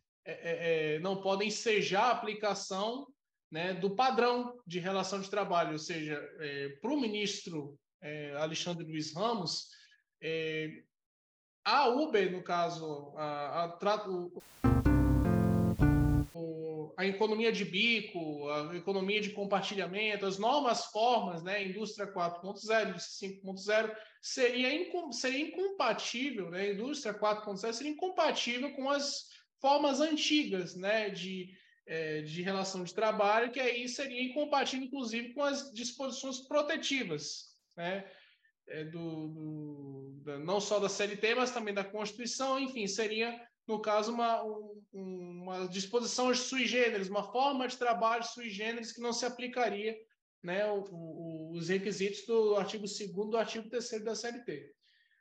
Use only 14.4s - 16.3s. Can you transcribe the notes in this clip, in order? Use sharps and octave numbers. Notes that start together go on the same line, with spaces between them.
F1 C#2 A#2 C4
B1 G2 C3 D4
F1 A2 F3
E1 A#1 D3 D4